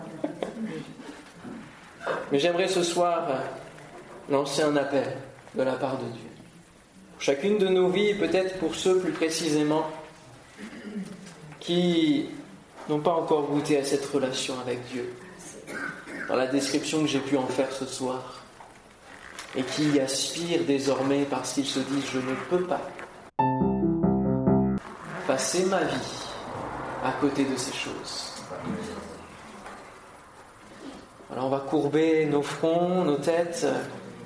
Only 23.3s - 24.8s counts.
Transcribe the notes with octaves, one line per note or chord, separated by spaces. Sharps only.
C3 A5
C2
E3
C2
C3
C2